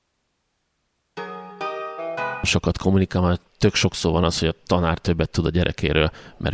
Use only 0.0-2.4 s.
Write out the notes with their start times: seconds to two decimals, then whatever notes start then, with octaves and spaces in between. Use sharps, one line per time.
1.17 F#3 G#4 A#4
1.61 G4 A#4 D#5
1.98 E3
2.17 C3 G#3 B3 B4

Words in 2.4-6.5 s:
sokat kommunikál, mert tök sokszor van az, hogy a tanár többet tud a gyerekéről, mert